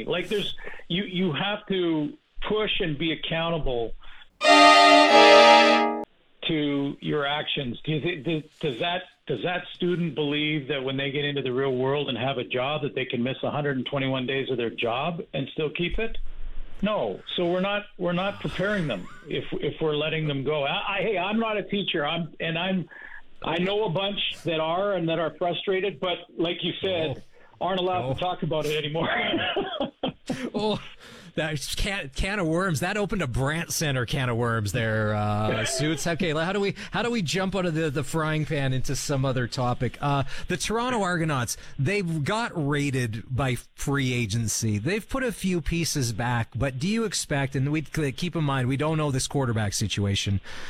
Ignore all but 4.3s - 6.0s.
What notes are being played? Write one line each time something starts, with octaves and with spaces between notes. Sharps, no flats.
D4 G4 D#5 F5
A#3 D#4 G#4 D5 E5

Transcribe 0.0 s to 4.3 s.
Like there's you you have to push and be accountable